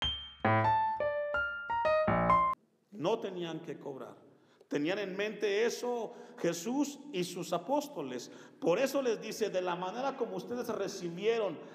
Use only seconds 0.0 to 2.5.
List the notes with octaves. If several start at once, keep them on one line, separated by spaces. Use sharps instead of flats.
G7
A2
A5
D5
F6
A#5
D#5
A#1
C6